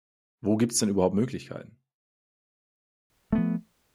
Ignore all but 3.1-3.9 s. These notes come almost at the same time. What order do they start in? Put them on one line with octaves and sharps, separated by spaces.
A3 B3 F3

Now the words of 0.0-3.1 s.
wo gibt es denn überhaupt Möglichkeiten?